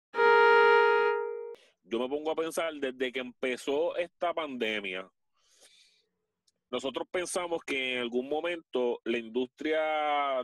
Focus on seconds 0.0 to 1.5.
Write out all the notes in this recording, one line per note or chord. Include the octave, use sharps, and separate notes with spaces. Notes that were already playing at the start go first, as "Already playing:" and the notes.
G#4 A#4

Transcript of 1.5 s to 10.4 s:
yo me pongo a pensar desde que empezó esta pandemia, nosotros pensamos que en algún momento la industria